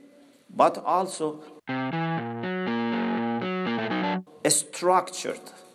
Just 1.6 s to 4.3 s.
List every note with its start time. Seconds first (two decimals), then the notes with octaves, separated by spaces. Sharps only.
1.69 C3
1.93 E3
2.17 A#2
2.43 F#3
2.67 A#2 A#3
2.92 F#3
3.17 A#2
3.42 F#3
3.66 A#2 A#3
3.78 A3
3.90 F#3 D#4
4.03 D4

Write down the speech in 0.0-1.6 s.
but also